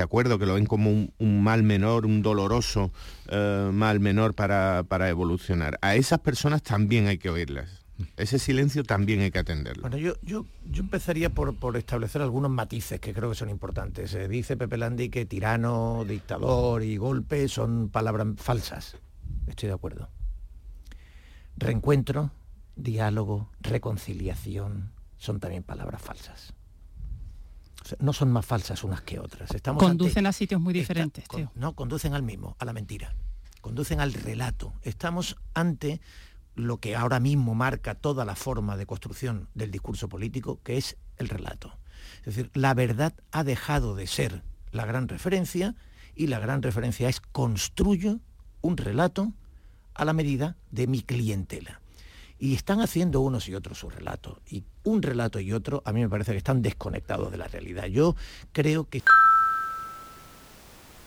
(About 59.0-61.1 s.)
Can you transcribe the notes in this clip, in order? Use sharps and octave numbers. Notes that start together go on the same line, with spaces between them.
E6 G6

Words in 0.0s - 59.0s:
acuerdo, que lo ven como un, mal menor, un doloroso eh, mal menor para, evolucionar. A esas personas también hay que oírlas. Ese silencio también hay que atenderlo. Bueno, yo, yo, yo empezaría por, por establecer algunos matices que creo que son importantes. Se dice Pepe Landi que tirano, dictador y golpe son palabras falsas. Estoy de acuerdo. Reencuentro, diálogo, reconciliación, son también palabras falsas. no son más falsas unas que otras. Estamos conducen a sitios muy diferentes. no, conducen al mismo, a la mentira. Conducen al relato. Estamos ante lo que ahora mismo marca toda la forma de construcción del discurso político, que es el relato. Es decir, la verdad ha dejado de ser la gran referencia y la gran referencia es construyo un relato a la medida de mi clientela. Y están haciendo unos y otros su relato. Y un relato y otro, a mí me parece que están desconectados de la realidad. Yo creo que